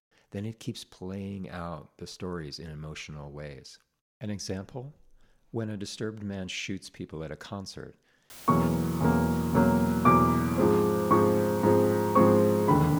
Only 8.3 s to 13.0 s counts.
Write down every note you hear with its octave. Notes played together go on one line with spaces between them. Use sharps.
E2 B2 F#3 A#3 C#6
E2 B2 F#3 A#3
E2 B2 F#3 A#3
E2 B2 F#3 A#3 D6
G#2 F3 G#3 C4
G#2 F3 G#3 C4 C#6
G#2 F3 G#3 C4
G#2 F3 G#3 C4 C#6
E1 D#2 D3 B5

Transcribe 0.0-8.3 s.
Then it keeps playing out the stories in emotional ways. An example? When a disturbed man shoots people at a concert,